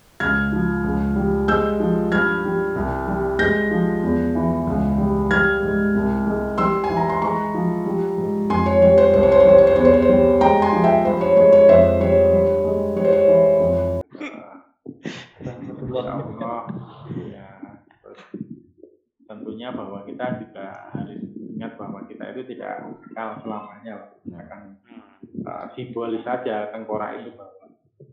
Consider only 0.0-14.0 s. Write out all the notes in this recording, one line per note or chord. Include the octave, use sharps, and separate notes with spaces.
C#2 F6 G#6
F3
C#2
G3
G#3 E6 G6
F3
G2 F6 G#6
G3
C2
G3
G#3 G6 A#6
F3
E2
E3
C#2
G3
G3 F6 G#6
G#2
C2
G#3
G3 C6 E6
G#5
E3
A#5
C6
G#3 A#5 C#6
F3
G3
G#2
F2 G#5 C6
C#5
G3 C#5
C5
C2 C5
C#5
C5
C#5
G3 C5
C#5
C5
E2 C#5
C5
C#5
C5
G3
G#3 G5 A#5
G#5 C6
F3
E5 G5
G2 C5
C#5
G#3 C#5
C#5
F2 C5 E5
G3 C#5
G2
G#3
G3 C#5
C5
C#5
E3
F2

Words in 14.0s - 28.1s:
Ke, Allah. Ya terus tentunya bahwa kita juga harus ingat bahwa kita itu tidak kekal selamanya Kita akan uh, simbolis saja tengkorak itu bahwa